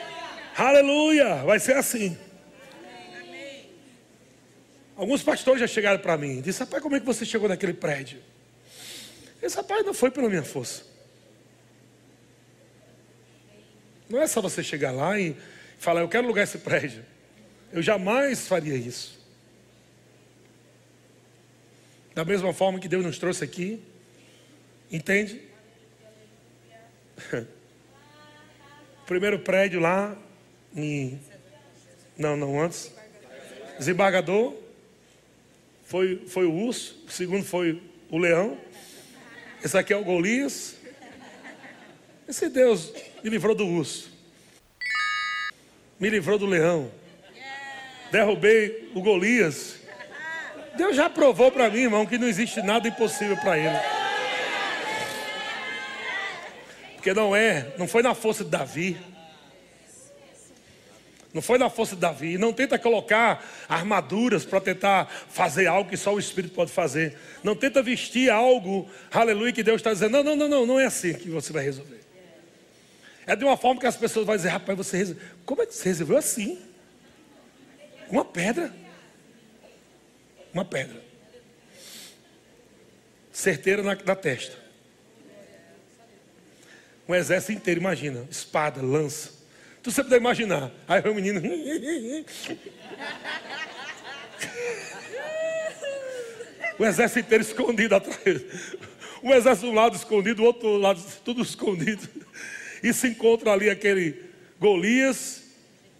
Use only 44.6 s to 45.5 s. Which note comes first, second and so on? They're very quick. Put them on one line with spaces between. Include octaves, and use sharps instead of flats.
B6 C#7 A6 D#6 G#6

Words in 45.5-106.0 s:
me livrou do leão, derrubei o Golias. Deus já provou para mim, irmão, que não existe nada impossível para ele. Porque não é, não foi na força de Davi. Não foi na força de Davi. Não tenta colocar armaduras para tentar fazer algo que só o Espírito pode fazer. Não tenta vestir algo, aleluia, que Deus está dizendo. Não, não, não, não, não é assim que você vai resolver. É de uma forma que as pessoas vão dizer, rapaz, você resolveu. Como é que você resolveu assim? Uma pedra. Uma pedra. Certeira na, na testa. Um exército inteiro, imagina. Espada, lança. Tu sempre deve imaginar. Aí o menino. o exército inteiro escondido atrás. Um exército de um lado escondido, o outro lado tudo escondido. E se encontra ali aquele Golias